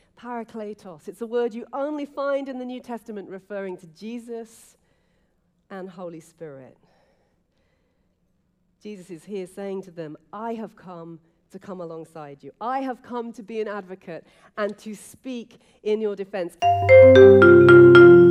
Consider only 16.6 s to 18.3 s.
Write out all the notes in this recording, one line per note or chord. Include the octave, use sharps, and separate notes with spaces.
G2 F5
G2
C5
C4
G4
G3
C3 F4
C3
F4
C4
F4
F3